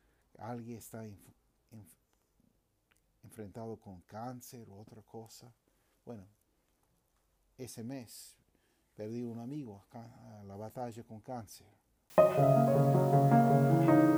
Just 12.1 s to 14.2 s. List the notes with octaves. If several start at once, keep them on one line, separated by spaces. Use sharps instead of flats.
F#3 D#5
C#3
E5
A#3
C#5
C#3
F#3
C#3
A#3
C#3
E3
D#4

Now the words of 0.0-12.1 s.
alguien está enfrentado con cáncer o otra cosa. Bueno, ese mes perdí un amigo a la batalla con cáncer.